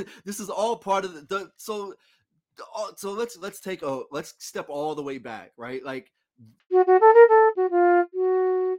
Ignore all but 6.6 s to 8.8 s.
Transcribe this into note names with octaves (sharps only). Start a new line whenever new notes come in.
F#4
F#4
A4
A#4
A4
F#4
F4
F#4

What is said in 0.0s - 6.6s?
this is all part of the, the so the- all- Uh, so let's let's take a let's step all the way back right? Like